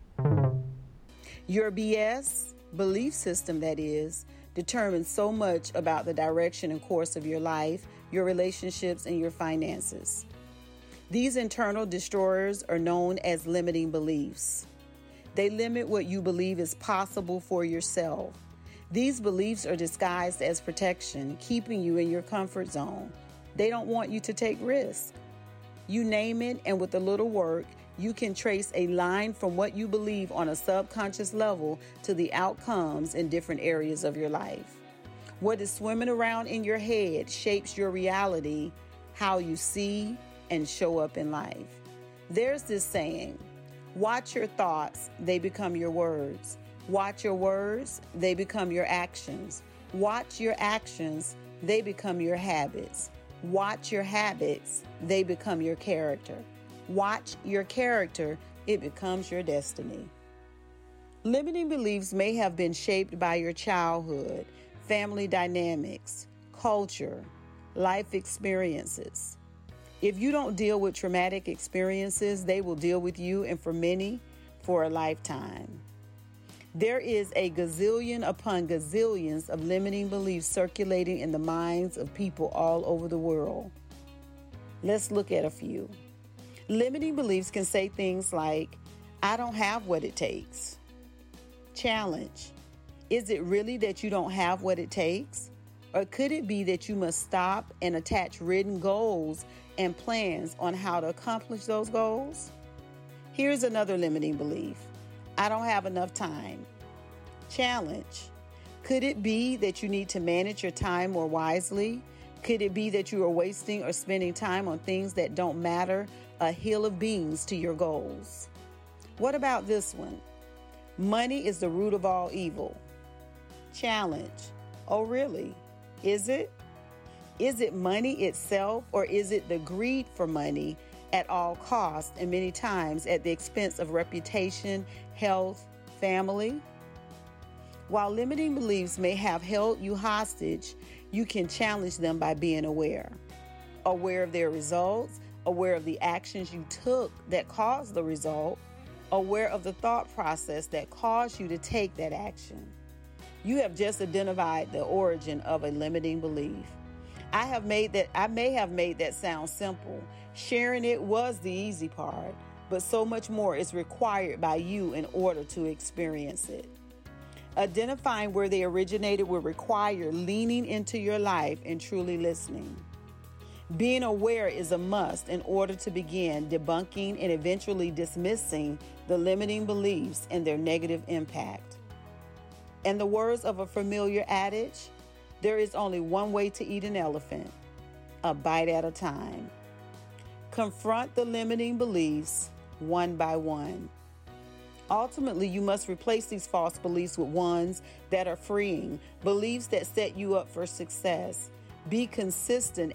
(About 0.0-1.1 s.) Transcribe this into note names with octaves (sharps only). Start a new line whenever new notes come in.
C3
D3
G#2
C#3
C3